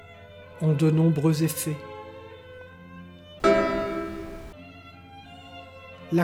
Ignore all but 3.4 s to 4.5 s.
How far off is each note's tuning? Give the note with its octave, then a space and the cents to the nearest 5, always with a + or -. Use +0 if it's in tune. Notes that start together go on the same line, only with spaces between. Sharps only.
G3 +35 E4 +0